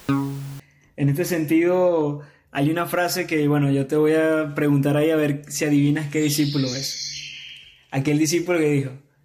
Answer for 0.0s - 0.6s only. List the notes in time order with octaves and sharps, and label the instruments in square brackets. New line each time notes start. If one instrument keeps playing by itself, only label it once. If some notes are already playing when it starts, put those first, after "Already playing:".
[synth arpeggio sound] C#3